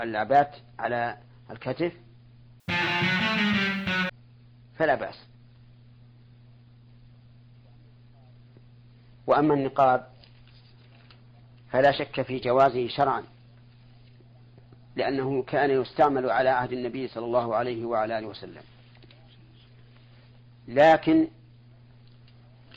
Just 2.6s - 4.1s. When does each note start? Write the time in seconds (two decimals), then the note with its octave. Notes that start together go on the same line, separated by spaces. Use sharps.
2.70 F3
2.82 E3
2.87 F3
3.03 F#3
3.20 A3
3.37 G#3
3.54 G3
3.87 F#3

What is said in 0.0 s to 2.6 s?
اللعبات على الكتف